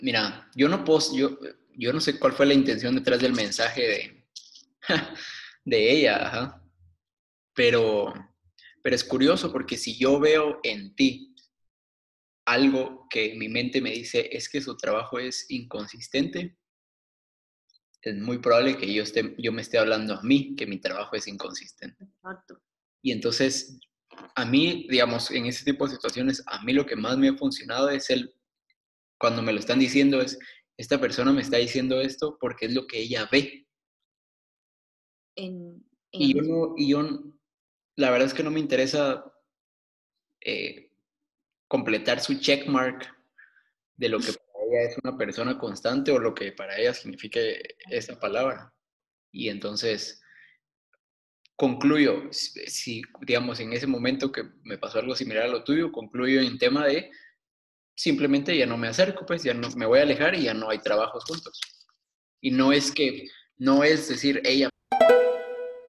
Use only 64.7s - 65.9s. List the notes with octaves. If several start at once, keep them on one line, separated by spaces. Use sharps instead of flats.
G5
E5
B4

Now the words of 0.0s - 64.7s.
mira, yo no puedo, yo, yo no sé cuál fue la intención detrás del mensaje de, de ella, pero pero es curioso porque si yo veo en ti algo que mi mente me dice es que su trabajo es inconsistente, es muy probable que yo, esté, yo me esté hablando a mí que mi trabajo es inconsistente. Exacto. Y entonces, a mí, digamos, en ese tipo de situaciones, a mí lo que más me ha funcionado es el, cuando me lo están diciendo es, esta persona me está diciendo esto porque es lo que ella ve. y, yo no, y yo la verdad es que no me interesa eh, completar su checkmark de lo que para ella es una persona constante o lo que para ella signifique esa palabra. Y entonces concluyo, si digamos en ese momento que me pasó algo similar a lo tuyo, concluyo en tema de simplemente ya no me acerco, pues ya no me voy a alejar y ya no hay trabajos juntos. Y no es que, no es decir ella